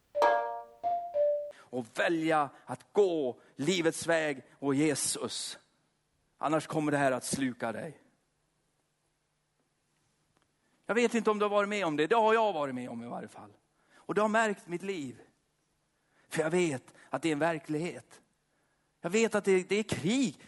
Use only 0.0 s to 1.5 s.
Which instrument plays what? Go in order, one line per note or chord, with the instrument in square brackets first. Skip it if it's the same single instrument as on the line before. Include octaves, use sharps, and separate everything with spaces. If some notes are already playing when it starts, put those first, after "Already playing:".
[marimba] D5
[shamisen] A#3 [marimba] F5
[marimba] F5
D5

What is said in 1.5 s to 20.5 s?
och välja att gå livets väg och Jesus. Annars kommer det här att sluka dig. Jag vet inte om du har varit med om det, det har jag varit med om i varje fall. Och det har märkt mitt liv. För jag vet att det är en verklighet. Jag vet att det, det, är krig.